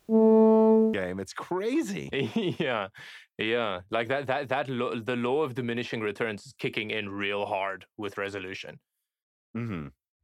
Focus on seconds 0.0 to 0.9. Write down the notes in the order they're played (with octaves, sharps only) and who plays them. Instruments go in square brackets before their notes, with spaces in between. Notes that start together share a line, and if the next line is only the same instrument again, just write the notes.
[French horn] A3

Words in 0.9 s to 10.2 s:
game. It's crazy. yeah, yeah. Like that. That that lo- the law of diminishing returns is kicking in real hard with resolution. hmm